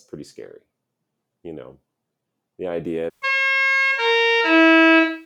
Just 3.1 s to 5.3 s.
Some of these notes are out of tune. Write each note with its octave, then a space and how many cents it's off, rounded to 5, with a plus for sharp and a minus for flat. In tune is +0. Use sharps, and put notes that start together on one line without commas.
C#5 -45
A#4 -15
E4 -25